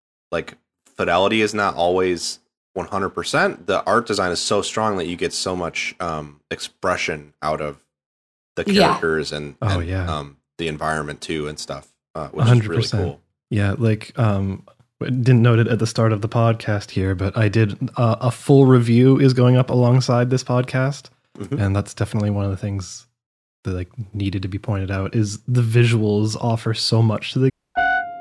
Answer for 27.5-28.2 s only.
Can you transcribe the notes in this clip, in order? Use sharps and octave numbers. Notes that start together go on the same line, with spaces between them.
F5 F#5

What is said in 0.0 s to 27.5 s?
like fidelity is not always 100%, the art design is so strong that you get so much um expression out of the Yeah. characters and, Oh, and, yeah. um the environment too and stuff, uh, which is really 100%. cool. Yeah, like um didn't note it at the start of the podcast here, but I did uh, a full review is going up alongside this podcast, Mhm. and that's definitely one of the things that like needed to be pointed out is the visuals offer so much to the